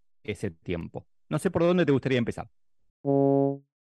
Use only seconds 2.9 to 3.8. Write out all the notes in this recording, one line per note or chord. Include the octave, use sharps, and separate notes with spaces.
C#3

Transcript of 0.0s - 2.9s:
ese tiempo. No sé por dónde te gustaría empezar.